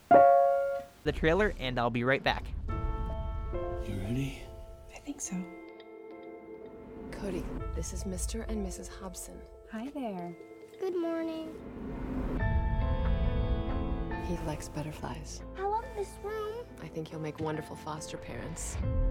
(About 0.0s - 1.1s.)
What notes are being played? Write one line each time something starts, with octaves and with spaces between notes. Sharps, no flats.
C#5 F5